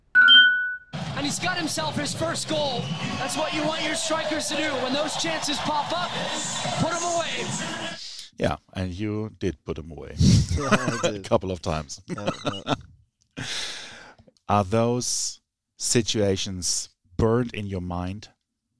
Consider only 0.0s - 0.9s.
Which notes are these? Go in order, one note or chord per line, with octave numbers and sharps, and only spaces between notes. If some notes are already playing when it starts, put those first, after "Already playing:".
F#6
F6
G7
F#6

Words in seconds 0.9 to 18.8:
and he's got himself his first goal. That's what you want your strikers to do. When those chances pop up, put them away. Yeah, and you did put them away a couple of times. Yeah, yeah. Are those situations burned in your mind?